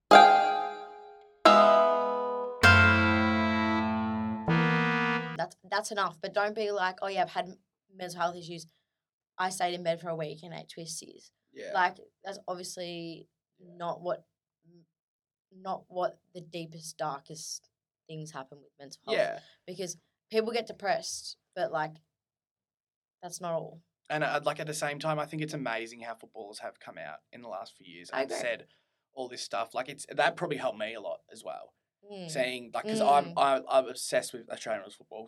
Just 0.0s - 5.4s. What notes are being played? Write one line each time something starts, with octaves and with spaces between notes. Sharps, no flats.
G#4 F5 G5
G#3 B3 E5 F5
F#2 A2 E4 C5 F5
E3 A#3 B3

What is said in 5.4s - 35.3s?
That's that's enough. But don't be like, oh yeah, I've had mental health issues. I stayed in bed for a week and ate twisties. yeah, Like, that's obviously not what, not what the deepest, darkest things happen with mental health. yeah. Because people get depressed, but like, that's not all. And uh, like at the same time, I think it's amazing how footballers have come out in the last few years I and said all this stuff. Like it's that probably helped me a lot as well. Mm. saying like because Mm. I'm, I'm I'm obsessed with Australian rules football.